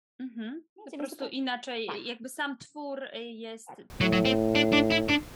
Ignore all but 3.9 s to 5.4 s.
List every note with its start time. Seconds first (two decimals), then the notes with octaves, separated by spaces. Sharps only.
4.01 A2 F#3
4.12 F#3
4.25 C4
4.55 D4
4.73 D4
4.92 E4
5.10 D4